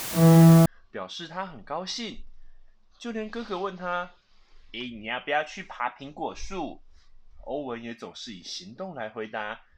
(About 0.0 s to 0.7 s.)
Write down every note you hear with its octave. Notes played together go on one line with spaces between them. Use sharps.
E3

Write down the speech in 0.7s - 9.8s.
表示他很高兴。就连哥哥问他：“哎，你要不要去爬苹果树？”欧文也总是以行动来回答